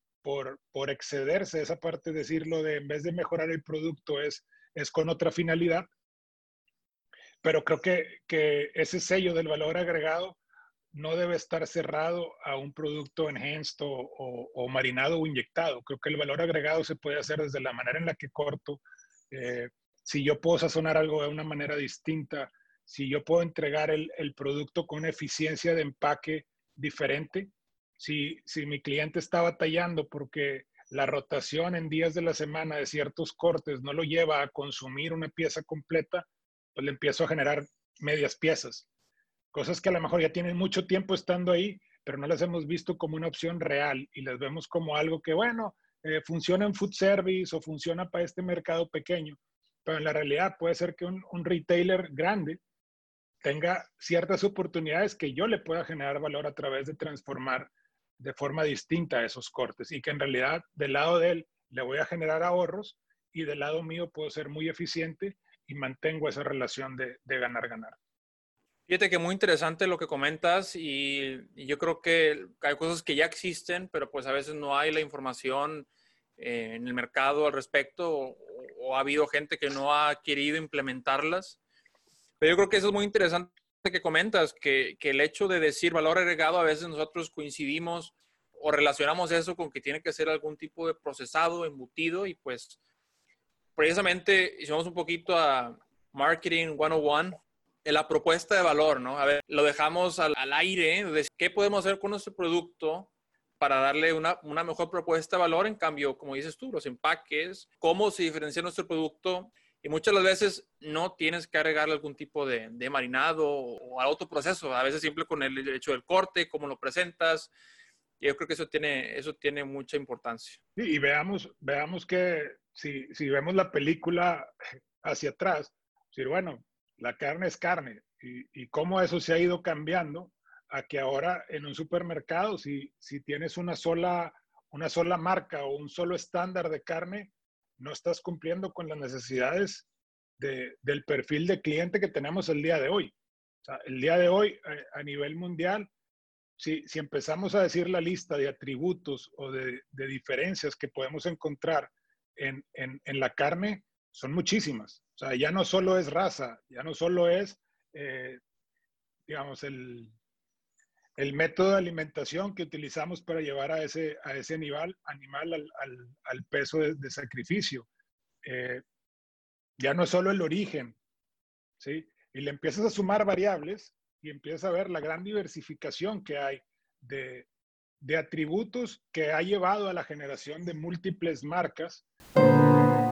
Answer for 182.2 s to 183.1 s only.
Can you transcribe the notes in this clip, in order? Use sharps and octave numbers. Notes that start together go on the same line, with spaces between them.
A#2 D3 B3 C5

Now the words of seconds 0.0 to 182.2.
por, por excederse esa parte, decirlo de en vez de mejorar el producto es, es con otra finalidad. Pero creo que, ese sello del valor agregado no debe estar cerrado a un producto enhanced o, marinado o inyectado. Creo que el valor agregado se puede hacer desde la manera en la que corto. Eh, si yo puedo sazonar algo de una manera distinta, si yo puedo entregar el, producto con eficiencia de empaque diferente, si, si mi cliente está batallando porque la rotación en días de la semana de ciertos cortes no lo lleva a consumir una pieza completa, pues le empiezo a generar medias piezas. Cosas que a lo mejor ya tienen mucho tiempo estando ahí, pero no las hemos visto como una opción real y las vemos como algo que, bueno, eh, funciona en food service o funciona para este mercado pequeño, pero en la realidad puede ser que un, un retailer grande tenga ciertas oportunidades que yo le pueda generar valor a través de transformar de forma distinta esos cortes y que en realidad del lado de él le voy a generar ahorros y del lado mío puedo ser muy eficiente y mantengo esa relación de ganar-ganar. Fíjate que muy interesante lo que comentas y, yo creo que hay cosas que ya existen, pero pues a veces no hay la información eh, en el mercado al respecto o, o, ha habido gente que no ha querido implementarlas. Pero yo creo que eso es muy interesante que comentas, que, que, el hecho de decir valor agregado, a veces nosotros coincidimos o relacionamos eso con que tiene que ser algún tipo de procesado, embutido y pues precisamente hicimos un poquito a Marketing 101 en la propuesta de valor, ¿no? A ver, lo dejamos al, aire, de qué podemos hacer con nuestro producto para darle una, una, mejor propuesta de valor. En cambio, como dices tú, los empaques, cómo se diferencia nuestro producto. Y muchas las veces no tienes que agregarle algún tipo de, de marinado o a otro proceso. A veces simple con el hecho del corte, cómo lo presentas. Yo creo que eso tiene, eso tiene mucha importancia. y veamos, veamos que si, si vemos la película hacia atrás, decir, bueno, la carne es carne y, cómo eso se ha ido cambiando a que ahora en un supermercado, si, si tienes una sola, una sola marca o un solo estándar de carne, no estás cumpliendo con las necesidades del perfil de cliente que tenemos el día de hoy. El día de hoy, a, nivel mundial, si, si, empezamos a decir la lista de atributos o de, de diferencias que podemos encontrar en, en, en, la carne, son muchísimas. O sea, ya no solo es raza, ya no solo es, eh, digamos, el, el, método de alimentación que utilizamos para llevar a ese, a ese animal, animal al, al, al peso de, sacrificio. Eh, ya no es solo el origen, ¿sí? Y le empiezas a sumar variables y empiezas a ver la gran diversificación que hay de, de atributos que ha llevado a la generación de múltiples marcas